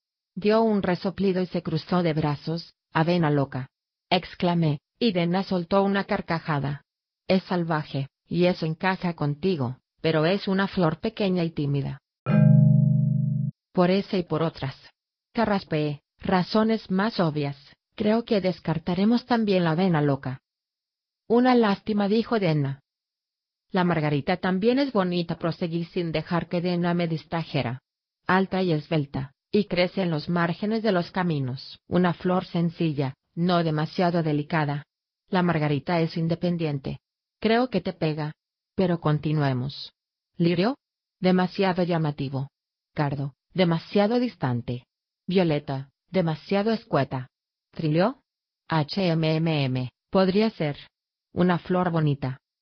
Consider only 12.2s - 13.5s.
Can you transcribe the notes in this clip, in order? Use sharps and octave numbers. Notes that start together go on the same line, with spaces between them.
C3 D#3 G#3